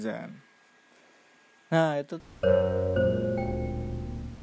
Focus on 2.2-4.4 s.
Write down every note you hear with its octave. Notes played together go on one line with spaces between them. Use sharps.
F#2 A#4 C5 C#5
A#2 F#3 G#3 C5
D1 G5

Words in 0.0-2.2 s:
Zan. Nah, itu